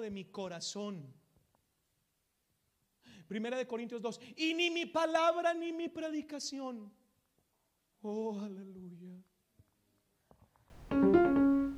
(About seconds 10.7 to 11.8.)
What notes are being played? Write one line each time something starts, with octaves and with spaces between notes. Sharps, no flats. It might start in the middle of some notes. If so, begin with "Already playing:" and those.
C#4
G3
F4
C#4
C#4